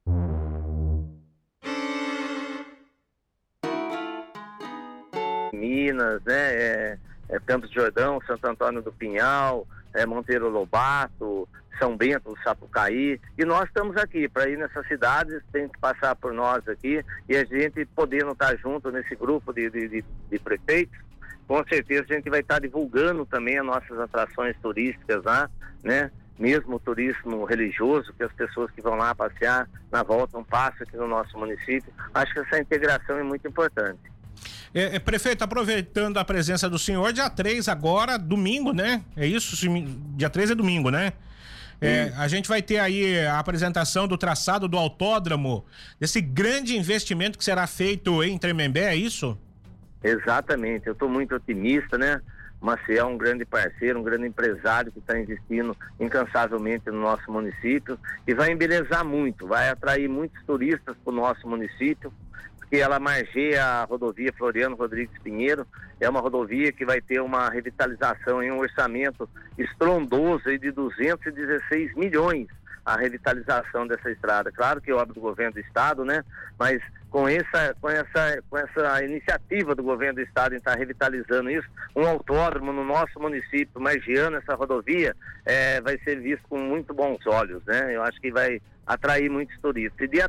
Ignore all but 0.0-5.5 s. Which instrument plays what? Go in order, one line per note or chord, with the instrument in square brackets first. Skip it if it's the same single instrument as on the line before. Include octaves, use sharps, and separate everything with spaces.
[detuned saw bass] F2
D#2
[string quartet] C#4 D4 A4 C5
[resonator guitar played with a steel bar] A3 D#4 E4 F#4 A#4
A3 E4 F4
G#3
B3 D#4 G#4
F#3 A4